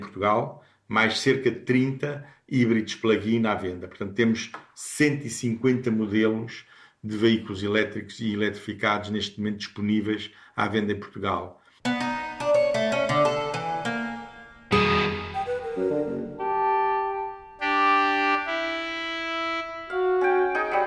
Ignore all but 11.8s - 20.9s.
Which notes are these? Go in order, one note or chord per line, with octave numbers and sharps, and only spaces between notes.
B3
D#4
D4
C#5
A3
C#4
D3
A4
E3
A#3
F2 B2 D#3 F#3 G3 G#4 D#6
G5
B4
A#4
F#2
D3
F#1
G4 A5
D4 G4
E4
F#4 F5
C#4 G5
D#4 G#4
F#3 G3